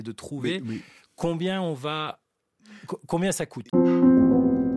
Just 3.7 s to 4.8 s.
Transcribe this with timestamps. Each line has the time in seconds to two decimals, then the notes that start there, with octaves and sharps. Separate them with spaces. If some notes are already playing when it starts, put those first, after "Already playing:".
3.73 F3 C4
4.02 C4
4.17 A1
4.31 B3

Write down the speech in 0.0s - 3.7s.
de trouver combien on va combien ça coûte?